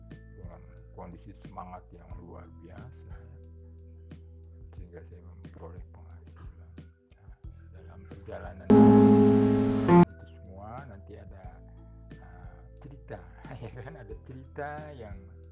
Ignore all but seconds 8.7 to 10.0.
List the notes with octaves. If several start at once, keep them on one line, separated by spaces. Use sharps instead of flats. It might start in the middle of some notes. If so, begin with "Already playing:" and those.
Already playing: A2 G#3 C4 G#4
F3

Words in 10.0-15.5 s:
itu semua nanti ada uh, cerita, ya kan ada cerita yang